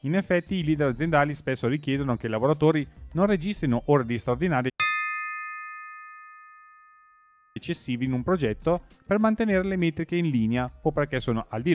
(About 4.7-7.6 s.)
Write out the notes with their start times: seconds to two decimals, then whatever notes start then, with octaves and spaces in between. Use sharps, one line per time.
4.80 D#6 A6 C7 D#7